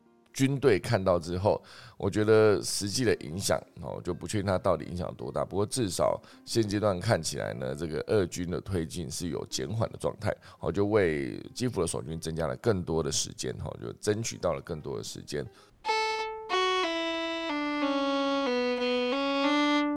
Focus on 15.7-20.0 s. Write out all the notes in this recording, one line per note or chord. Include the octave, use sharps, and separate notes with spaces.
A4
F#4
E4
D4
C#4
B3
B3
C#4
D4